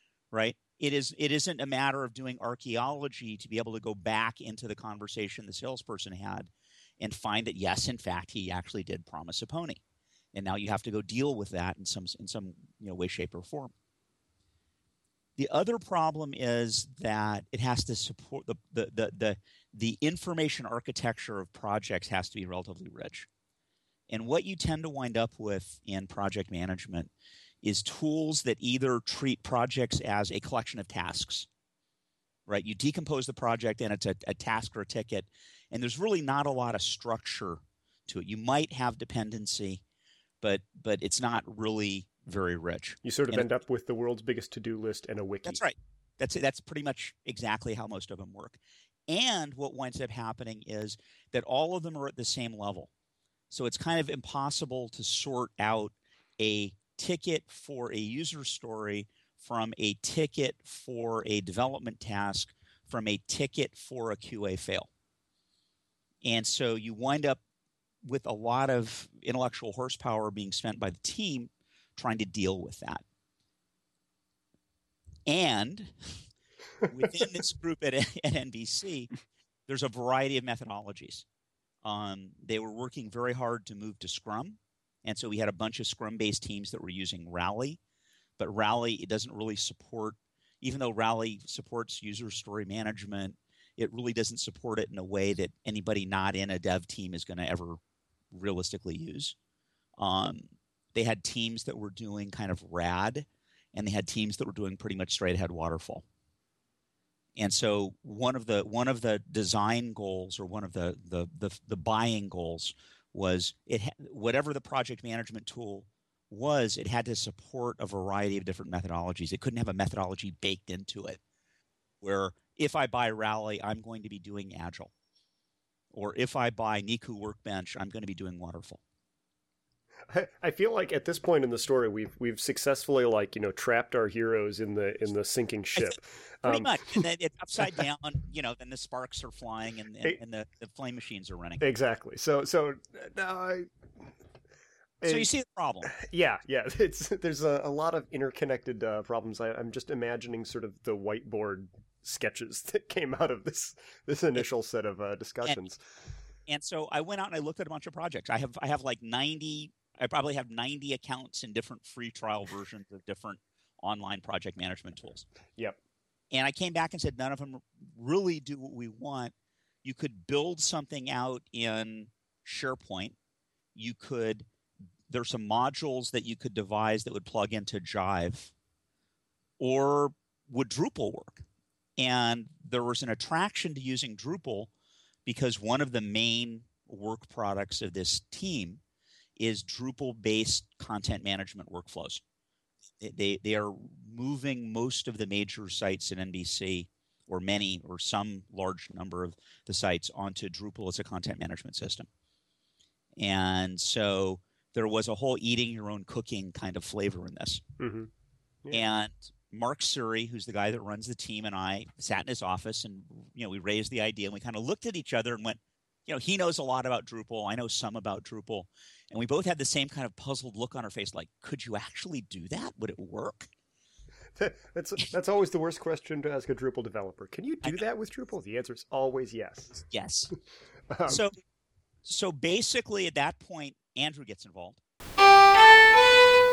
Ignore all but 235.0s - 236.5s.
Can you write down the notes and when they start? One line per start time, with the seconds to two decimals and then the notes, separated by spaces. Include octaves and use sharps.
235.17 G4
235.56 A4
235.94 B4